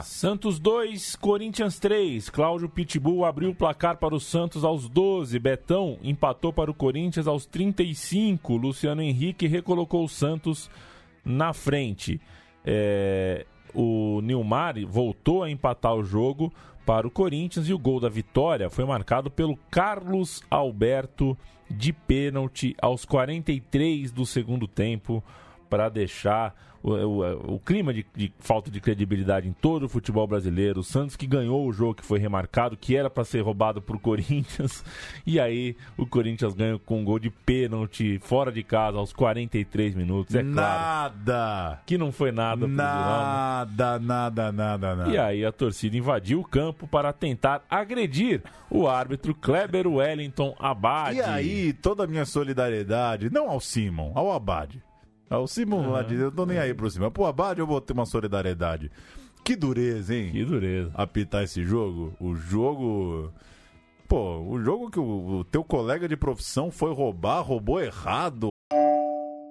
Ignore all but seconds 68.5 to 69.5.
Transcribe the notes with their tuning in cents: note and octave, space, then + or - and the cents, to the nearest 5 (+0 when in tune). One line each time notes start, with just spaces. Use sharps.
D4 +0 D5 +25 F#5 +0